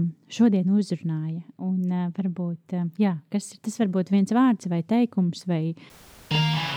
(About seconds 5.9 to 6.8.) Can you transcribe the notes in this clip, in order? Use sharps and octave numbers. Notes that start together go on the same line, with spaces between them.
D#3 A#3 A#5
C#3 E3